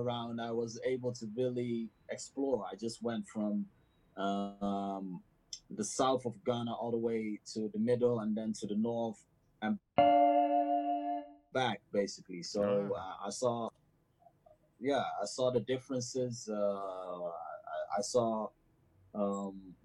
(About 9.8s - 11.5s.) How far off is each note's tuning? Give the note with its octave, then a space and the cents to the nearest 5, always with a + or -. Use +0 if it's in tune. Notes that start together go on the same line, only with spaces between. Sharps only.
D4 +0 D5 -45 F5 +0